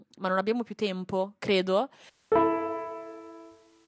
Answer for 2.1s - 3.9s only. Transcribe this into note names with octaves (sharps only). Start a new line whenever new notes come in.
E4 A4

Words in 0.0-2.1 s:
ma non abbiamo più tempo, credo.